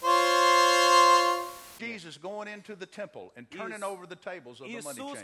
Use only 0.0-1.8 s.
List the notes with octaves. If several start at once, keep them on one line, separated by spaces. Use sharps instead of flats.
F4 C5 C#5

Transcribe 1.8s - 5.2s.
Jesus going into the temple and turning Иис- over the tables of the money Иисус,